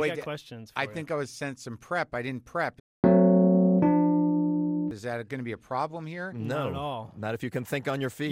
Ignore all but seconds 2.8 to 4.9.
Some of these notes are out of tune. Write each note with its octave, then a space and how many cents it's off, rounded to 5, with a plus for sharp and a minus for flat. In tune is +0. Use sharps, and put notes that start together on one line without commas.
F#3 +0 A3 +35 C4 +0
F3 +0 D4 +20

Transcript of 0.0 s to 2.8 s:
We Wait, got questions for I you. think I was sent some prep. I didn't prep.